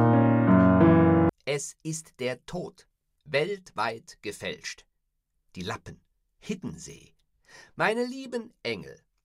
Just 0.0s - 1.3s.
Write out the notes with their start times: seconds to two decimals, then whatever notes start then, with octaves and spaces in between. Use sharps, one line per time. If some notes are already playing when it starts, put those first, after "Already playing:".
Already playing: A#2 D#4
0.13 C#4
0.47 F#2
0.80 E3